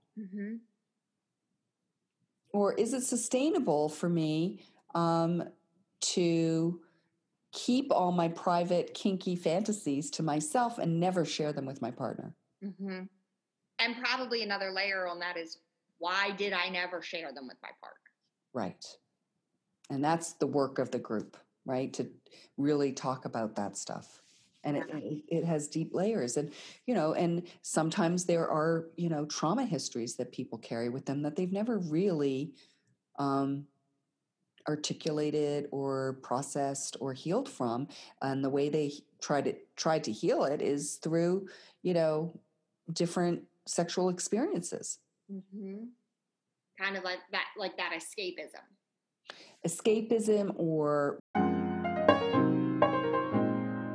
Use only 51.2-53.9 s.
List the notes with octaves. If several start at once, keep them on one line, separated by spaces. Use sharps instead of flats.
F#2 F3 G#3 C4 F#5
F5
D#5
C#5
A#4
C3 D#3 F#3 C5
C#5
C5
A#4
C5
A#2 G#3 C4 D#4